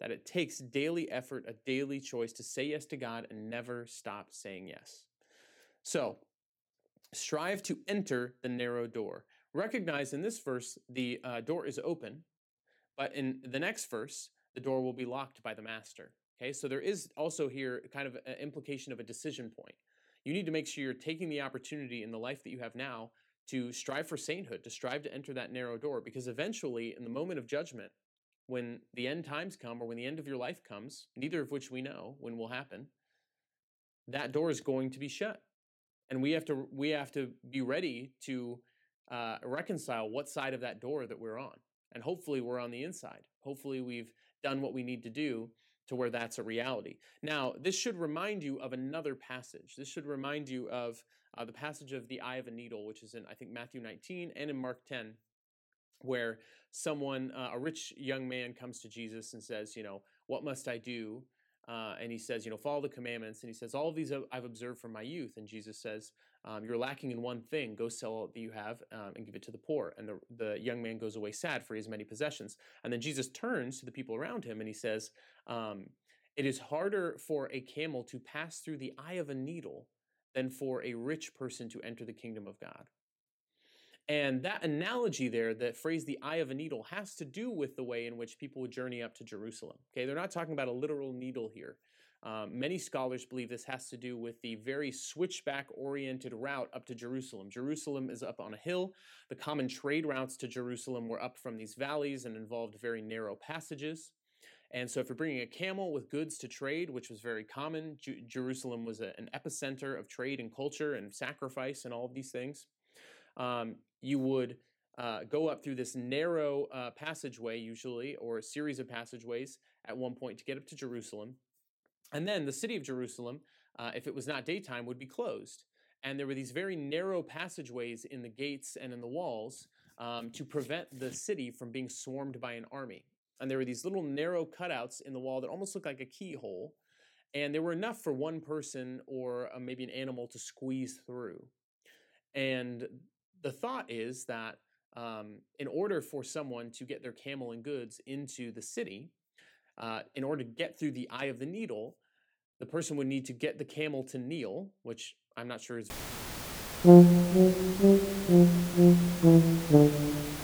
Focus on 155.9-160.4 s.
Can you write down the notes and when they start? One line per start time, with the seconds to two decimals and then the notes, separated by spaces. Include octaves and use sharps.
156.86 F3
157.34 F#3
157.81 G3
158.29 F3
158.76 F3
159.23 E3
159.71 D3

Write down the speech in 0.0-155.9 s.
that it takes daily effort a daily choice to say yes to god and never stop saying yes so strive to enter the narrow door. Recognize in this verse the uh, door is open, but in the next verse, the door will be locked by the master. Okay, so there is also here kind of an implication of a decision point. You need to make sure you're taking the opportunity in the life that you have now to strive for sainthood, to strive to enter that narrow door, because eventually, in the moment of judgment, when the end times come or when the end of your life comes, neither of which we know when will happen, that door is going to be shut. And we have to we have to be ready to uh, reconcile what side of that door that we're on. And hopefully we're on the inside. Hopefully we've done what we need to do to where that's a reality. Now this should remind you of another passage. This should remind you of uh, the passage of the eye of a needle which is in i think matthew 19 and in mark 10 where someone uh, a rich young man comes to jesus and says you know what must i do uh, and he says, you know, follow the commandments. And he says, all of these I've observed from my youth. And Jesus says, um, you're lacking in one thing. Go sell all that you have um, and give it to the poor. And the, the young man goes away sad for his many possessions. And then Jesus turns to the people around him and he says, um, it is harder for a camel to pass through the eye of a needle than for a rich person to enter the kingdom of God. And that analogy there, that phrase, the eye of a needle, has to do with the way in which people would journey up to Jerusalem. Okay, they're not talking about a literal needle here. Um, many scholars believe this has to do with the very switchback oriented route up to Jerusalem. Jerusalem is up on a hill. The common trade routes to Jerusalem were up from these valleys and involved very narrow passages. And so, if you're bringing a camel with goods to trade, which was very common, J- Jerusalem was a, an epicenter of trade and culture and sacrifice and all of these things um, you would uh, go up through this narrow uh, passageway, usually, or a series of passageways at one point to get up to Jerusalem. And then the city of Jerusalem, uh, if it was not daytime, would be closed. And there were these very narrow passageways in the gates and in the walls um, to prevent the city from being swarmed by an army. And there were these little narrow cutouts in the wall that almost looked like a keyhole. And there were enough for one person or uh, maybe an animal to squeeze through. And the thought is that um, in order for someone to get their camel and goods into the city, uh, in order to get through the eye of the needle, the person would need to get the camel to kneel, which I'm not sure is